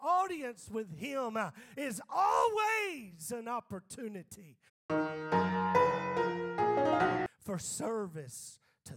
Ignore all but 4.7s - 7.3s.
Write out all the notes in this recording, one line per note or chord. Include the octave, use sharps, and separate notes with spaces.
D#3
F#2 A#4
F#1 B4
F3 A#4
A#2 G#4
C#4
D#4
F4
B1 F#4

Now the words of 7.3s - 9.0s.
for service to